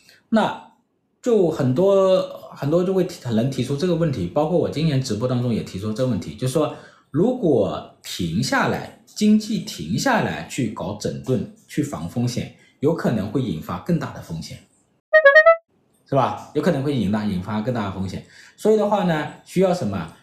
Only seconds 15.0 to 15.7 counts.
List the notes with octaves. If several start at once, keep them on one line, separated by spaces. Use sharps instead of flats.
D#5
C#5
D#5
E5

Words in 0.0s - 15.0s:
那就很多很多就会提能提出这个问题，包括我今年直播当中也提出这个问题，就是说如果停下来，经济停下来去搞整顿、去防风险，有可能会引发更大的风险，